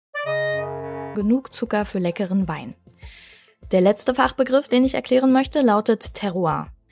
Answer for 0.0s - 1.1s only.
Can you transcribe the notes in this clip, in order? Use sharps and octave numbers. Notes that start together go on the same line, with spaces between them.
D5
C#3 D#5
F#2
C#3